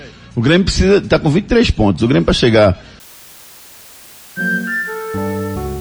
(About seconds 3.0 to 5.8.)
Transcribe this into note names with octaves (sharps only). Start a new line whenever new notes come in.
F3 F#3 A#3 G6
F6 A6
A4
G2 D4
C#2 F#4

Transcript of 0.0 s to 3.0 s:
O Grêmio precisa, tá com 23 pontos. O Grêmio para chegar,